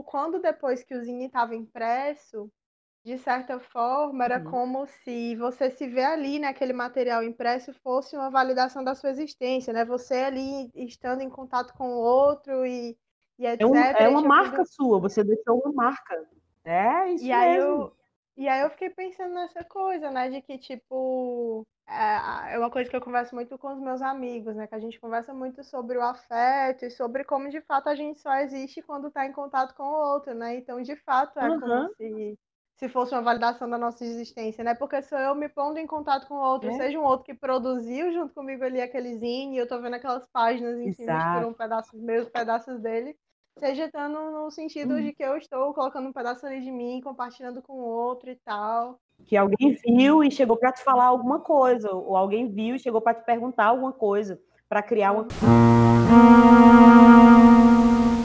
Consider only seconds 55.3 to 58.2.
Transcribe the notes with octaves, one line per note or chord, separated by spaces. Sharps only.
A#2
A#3 B3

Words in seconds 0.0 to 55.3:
quando depois que o Zine estava impresso, de certa forma, era uhum. como se você se vê ali naquele material impresso fosse uma validação da sua existência, né? Você ali estando em contato com o outro e, e etc. É, um, é uma marca sua, você deixou uma marca. É isso e mesmo. Aí eu, e aí eu fiquei pensando nessa coisa, né? De que, tipo, é, é uma coisa que eu converso muito com os meus amigos, né? Que a gente conversa muito sobre o afeto e sobre como de fato a gente só existe quando está em contato com o outro, né? Então, de fato, é uhum. como se, se fosse uma validação da nossa existência, né? Porque sou eu me pondo em contato com o outro, é. seja um outro que produziu junto comigo ali aquele zine, e eu tô vendo aquelas páginas em que misturam pedaços meus, pedaços dele seja estando no sentido de que eu estou colocando um pedaço ali de mim, compartilhando com o outro e tal. Que alguém viu e chegou para te falar alguma coisa, ou alguém viu e chegou para te perguntar alguma coisa, para criar uma uhum.